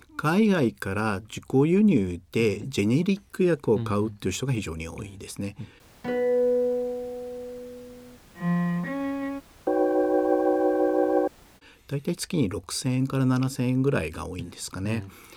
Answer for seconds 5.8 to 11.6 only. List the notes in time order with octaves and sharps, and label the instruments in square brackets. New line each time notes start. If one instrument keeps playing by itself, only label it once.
[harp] B3 B4
[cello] F3
C#4
[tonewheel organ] D#4 F#4 B4 C#5 G5